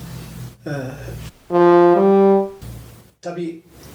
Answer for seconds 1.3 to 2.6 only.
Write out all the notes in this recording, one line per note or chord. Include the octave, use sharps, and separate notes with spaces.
F3
G3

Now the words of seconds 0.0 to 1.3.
e,